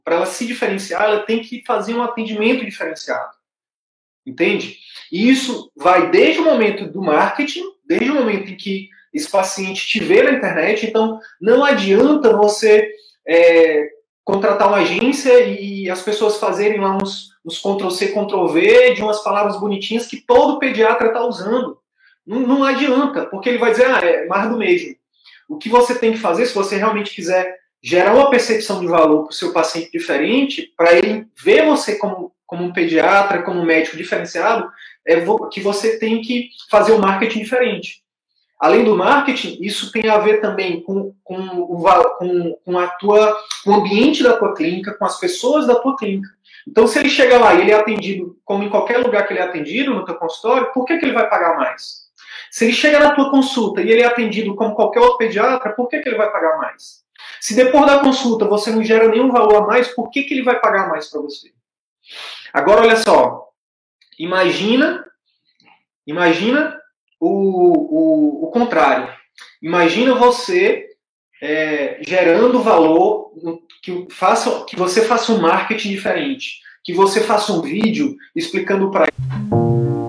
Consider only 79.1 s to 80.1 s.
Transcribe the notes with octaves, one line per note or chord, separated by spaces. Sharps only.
C3
G#3
A#2 D#3
C3
D4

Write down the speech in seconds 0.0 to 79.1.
para ela se diferenciar, ela tem que fazer um atendimento diferenciado. Entende? E isso vai desde o momento do marketing, desde o momento em que esse paciente te vê na internet. Então, não adianta você é, contratar uma agência e as pessoas fazerem lá uns, uns Ctrl-C, Ctrl-V de umas palavras bonitinhas que todo pediatra está usando. Não, não adianta, porque ele vai dizer, ah, é mais do mesmo. O que você tem que fazer, se você realmente quiser gerar uma percepção de valor para o seu paciente diferente, para ele ver você como, como um pediatra, como um médico diferenciado, é que você tem que fazer um marketing diferente. Além do marketing, isso tem a ver também com, com, o, com, com, a tua, com o ambiente da tua clínica, com as pessoas da tua clínica. Então, se ele chega lá e ele é atendido como em qualquer lugar que ele é atendido, no teu consultório, por que, que ele vai pagar mais? Se ele chega na tua consulta e ele é atendido como qualquer outro pediatra, por que, que ele vai pagar mais? Se depois da consulta você não gera nenhum valor a mais, por que, que ele vai pagar mais para você? Agora, olha só. Imagina, imagina o, o, o contrário. Imagina você é, gerando valor, que, faça, que você faça um marketing diferente, que você faça um vídeo explicando para